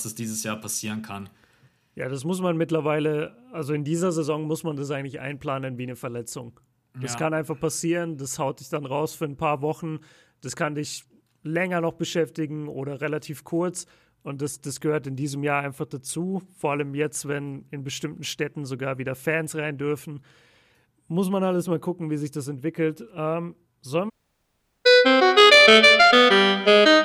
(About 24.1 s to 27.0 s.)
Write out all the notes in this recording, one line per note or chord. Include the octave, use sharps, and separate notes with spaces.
B4
C4
F#4
G#4
D5
A3
D5
F5
B3
G3
G#3
D#4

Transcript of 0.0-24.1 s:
das dieses Jahr passieren kann. Ja, das muss man mittlerweile, also in dieser Saison muss man das eigentlich einplanen wie eine Verletzung. Das ja. kann einfach passieren, das haut dich dann raus für ein paar Wochen, das kann dich länger noch beschäftigen oder relativ kurz. Und das, das gehört in diesem Jahr einfach dazu, vor allem jetzt, wenn in bestimmten Städten sogar wieder Fans rein dürfen muss man alles mal gucken, wie sich das entwickelt. Ähm, sollen